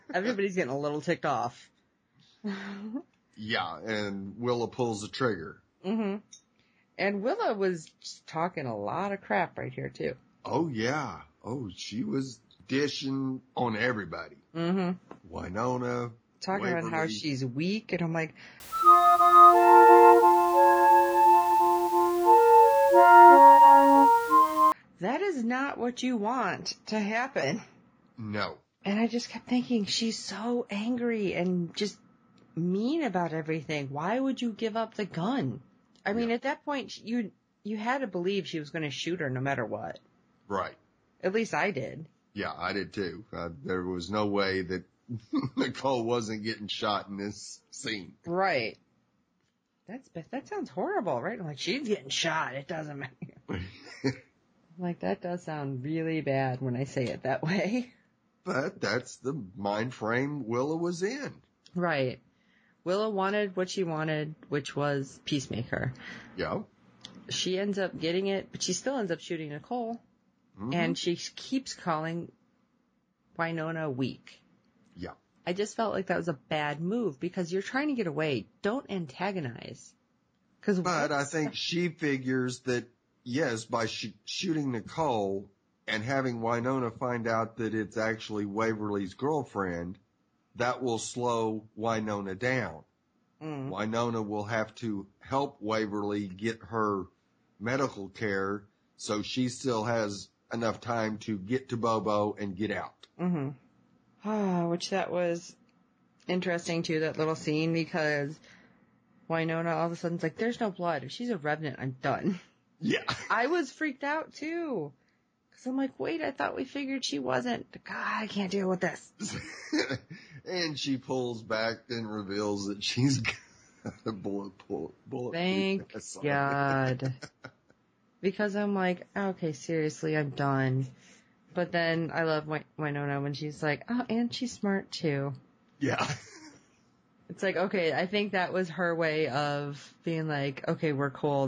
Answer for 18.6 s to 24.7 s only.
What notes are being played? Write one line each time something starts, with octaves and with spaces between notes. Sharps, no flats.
E6
F4 D#6
F4 D#6
A#4 A5
F4
A#5
F4 A5
C#5
F4
F4
F4
F4
A#4 A5
C#5
F4 A#5
C#4
C#4
A#4
D#4 C6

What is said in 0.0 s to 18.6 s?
everybody's getting a little ticked off. Yeah. And Willa pulls the trigger. Mm-hmm. And Willa was talking a lot of crap right here too. Oh yeah. Oh, she was dishing on everybody. hmm Wynonna. Talking about how she's weak, and I'm like,